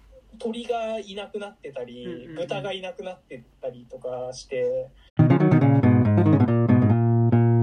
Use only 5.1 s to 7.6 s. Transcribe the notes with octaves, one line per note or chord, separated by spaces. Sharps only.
B2 D#3
C#3 F3
D#3 F#3
B2 D#3
A#2 C#3
G#2 B2
G#2
F3
D#3
C#3
B2
A#2
G#2 B2
G#2
A#2
A#2